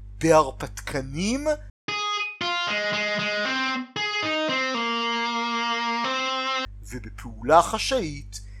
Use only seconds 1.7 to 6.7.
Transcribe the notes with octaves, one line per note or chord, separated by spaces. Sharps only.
G#4
F4
G#3
G#3
G#3
C4
G#4
D#4
C4
A#3
C4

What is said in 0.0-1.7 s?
בהרפתקנים